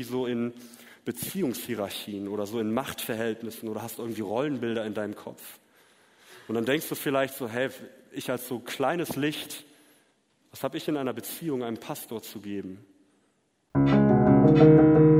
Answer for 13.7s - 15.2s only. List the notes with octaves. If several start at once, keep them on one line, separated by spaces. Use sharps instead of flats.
C#2
G#3
B2
C#2
D#3
D#3
D#3
D#3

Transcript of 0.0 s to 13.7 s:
so in Beziehungshierarchien oder so in Machtverhältnissen oder hast irgendwie Rollenbilder in deinem Kopf. Und dann denkst du vielleicht so, hey, ich als so kleines Licht, was habe ich in einer Beziehung einem Pastor zu geben?